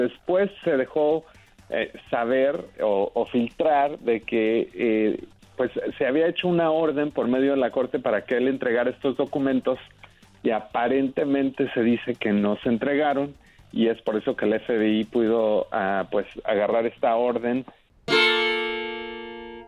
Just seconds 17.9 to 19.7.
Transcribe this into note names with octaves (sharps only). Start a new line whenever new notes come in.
A#3 F4 A4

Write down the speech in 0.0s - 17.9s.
Después se dejó eh, saber o, o filtrar de que eh, pues se había hecho una orden por medio de la corte para que él entregara estos documentos y aparentemente se dice que no se entregaron y es por eso que el FBI pudo ah, pues agarrar esta orden